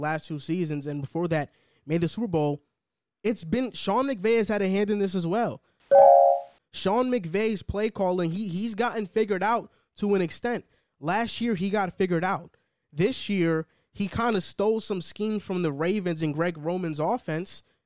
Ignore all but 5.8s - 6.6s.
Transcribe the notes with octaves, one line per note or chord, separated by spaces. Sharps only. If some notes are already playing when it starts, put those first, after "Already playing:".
C#5 D#5 F5 G5 G#5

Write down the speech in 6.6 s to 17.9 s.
Sean McVay's play calling, he he's gotten figured out to an extent. Last year he got figured out. This year he kind of stole some schemes from the Ravens and Greg Roman's offense